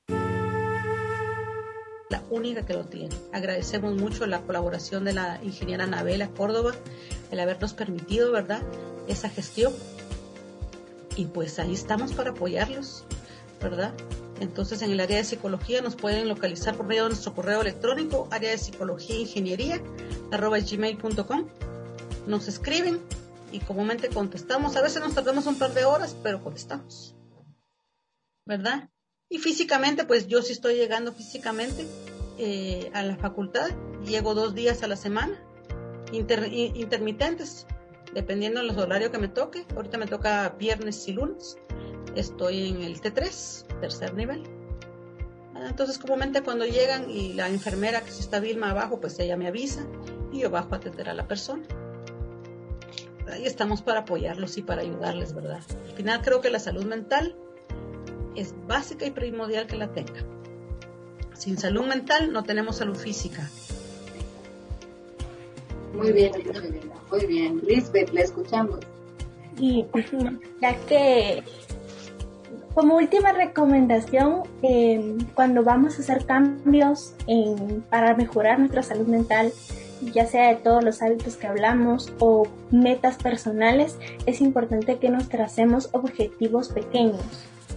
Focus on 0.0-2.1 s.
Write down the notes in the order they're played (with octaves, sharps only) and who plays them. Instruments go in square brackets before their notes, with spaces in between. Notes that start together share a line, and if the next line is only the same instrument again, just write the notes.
[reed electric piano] F#2 A2 [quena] A4